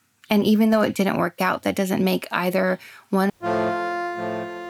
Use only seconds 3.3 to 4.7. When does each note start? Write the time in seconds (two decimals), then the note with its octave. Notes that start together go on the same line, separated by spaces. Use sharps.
3.42 A2 F3 A3 F4
4.16 A2 F3 A3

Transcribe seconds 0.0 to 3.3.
And even though it didn't work out, that doesn't make either one